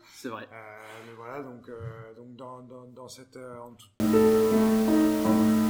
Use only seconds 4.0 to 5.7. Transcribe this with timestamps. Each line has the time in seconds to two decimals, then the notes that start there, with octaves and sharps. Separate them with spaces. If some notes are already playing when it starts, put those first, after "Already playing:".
Already playing: A2 D#4
4.13 A4
4.51 A3
4.88 D#4
5.25 A2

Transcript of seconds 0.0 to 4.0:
C'est vrai. Euh, mais voilà, donc, euh, donc dans, dans, dans cette, euh,